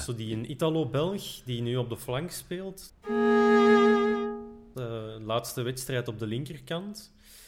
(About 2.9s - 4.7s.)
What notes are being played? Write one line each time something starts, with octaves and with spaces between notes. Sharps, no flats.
A#3 G#4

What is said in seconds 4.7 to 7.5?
Eh, laatste wedstrijd op de linkerkant.